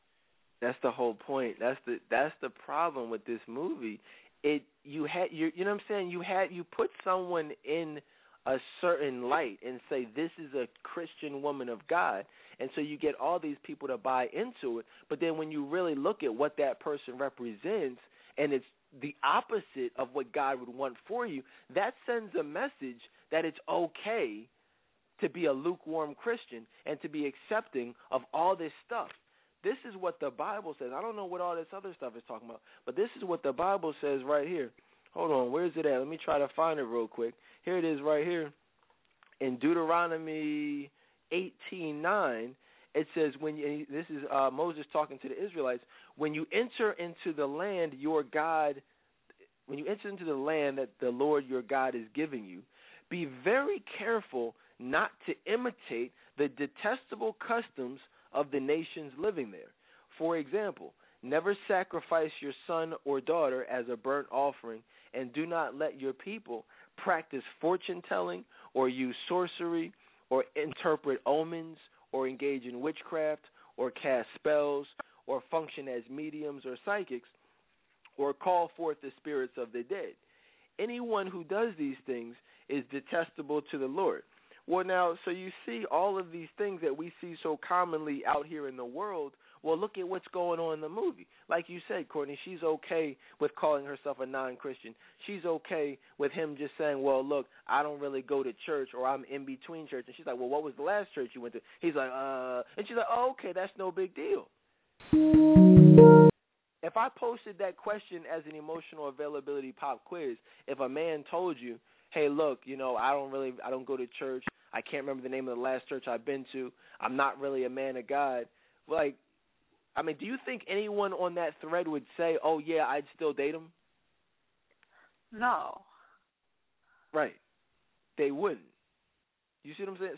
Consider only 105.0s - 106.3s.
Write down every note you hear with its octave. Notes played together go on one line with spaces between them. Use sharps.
D#4
D#4
F#3
D#3
A#4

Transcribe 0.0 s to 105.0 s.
That's the whole point. That's the that's the problem with this movie. It you had you you know what I'm saying. You had you put someone in a certain light and say this is a Christian woman of God, and so you get all these people to buy into it. But then when you really look at what that person represents, and it's the opposite of what God would want for you, that sends a message that it's okay to be a lukewarm Christian and to be accepting of all this stuff. This is what the Bible says. I don't know what all this other stuff is talking about, but this is what the Bible says right here. Hold on, where's it at? Let me try to find it real quick. Here it is right here. In Deuteronomy 18:9, it says when you, this is uh, Moses talking to the Israelites, when you enter into the land your God when you enter into the land that the Lord your God is giving you, be very careful not to imitate the detestable customs of the nations living there. For example, never sacrifice your son or daughter as a burnt offering, and do not let your people practice fortune telling or use sorcery or interpret omens or engage in witchcraft or cast spells or function as mediums or psychics or call forth the spirits of the dead. Anyone who does these things is detestable to the Lord. Well, now, so you see all of these things that we see so commonly out here in the world. Well, look at what's going on in the movie. Like you said, Courtney, she's okay with calling herself a non-Christian. She's okay with him just saying, "Well, look, I don't really go to church, or I'm in between church." And she's like, "Well, what was the last church you went to?" He's like, "Uh," and she's like, "Oh, okay, that's no big deal."